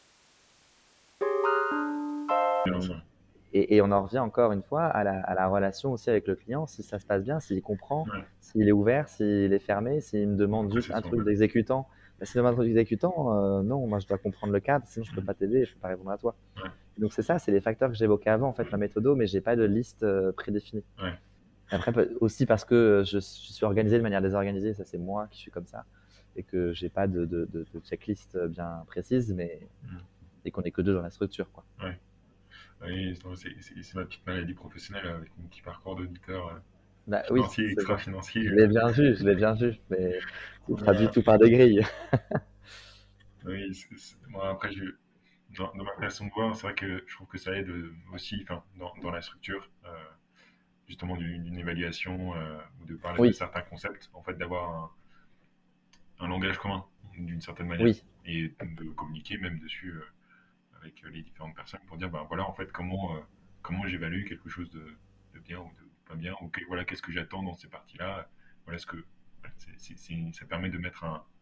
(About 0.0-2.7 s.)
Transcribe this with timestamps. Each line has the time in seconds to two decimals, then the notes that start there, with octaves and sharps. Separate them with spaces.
1.21 G4 G#4 C#5 C6
1.44 A#5 C6 D#6 F6 F#6
1.71 D4
2.29 C5 D#5 F5 A5 C6 E6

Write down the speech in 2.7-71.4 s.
Et, et, on en revient encore une fois à la, à la, relation aussi avec le client, si ça se passe bien, s'il comprend, s'il est ouvert, s'il est fermé, s'il me demande juste un truc d'exécutant. Bah, s'il me demande un truc d'exécutant, euh, non, moi je dois comprendre le cadre, sinon je peux pas t'aider, je peux pas répondre à toi. Donc c'est ça, c'est les facteurs que j'évoquais avant, en fait, la méthode, mais j'ai pas de liste euh, prédéfinie. Après, aussi parce que je, je, suis organisé de manière désorganisée, ça c'est moi qui suis comme ça, et que j'ai pas de, de, de, de, checklist bien précise, mais mm. et qu'on est que deux dans la structure, quoi. Ouais. Oui, c'est ma petite maladie professionnelle avec mon petit parcours d'auditeur euh, bah, financier, oui, extra-financier. Je l'ai bien vu, je l'ai bien vu, mais c'est traduit tout par des grilles. oui, moi après, je, dans, ma façon de voir, c'est vrai que je trouve que ça aide aussi dans, dans la structure, euh, justement d'une évaluation euh, ou de parler de certains concepts, en fait, d'avoir un, un, langage commun d'une certaine manière oui. et de communiquer même dessus avec euh, les différentes personnes pour dire ben voilà en fait comment comment j'évalue quelque chose de, bien ou de pas bien ou voilà qu'est-ce que j'attends dans ces parties là voilà ce que ça permet de mettre un,